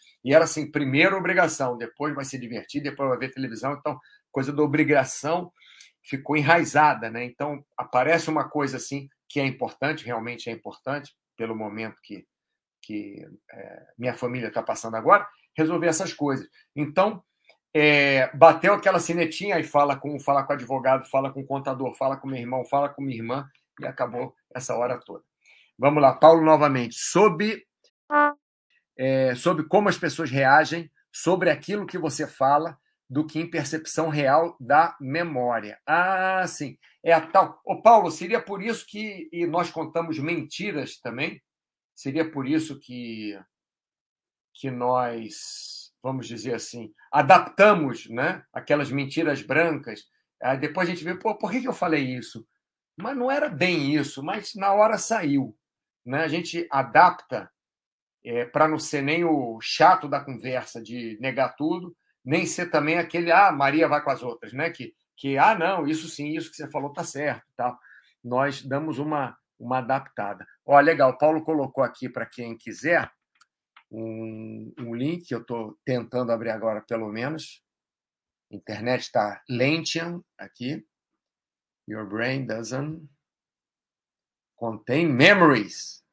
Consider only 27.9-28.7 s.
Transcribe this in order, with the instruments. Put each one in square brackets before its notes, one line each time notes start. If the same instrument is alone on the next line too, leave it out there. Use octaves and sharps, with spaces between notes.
[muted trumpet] D4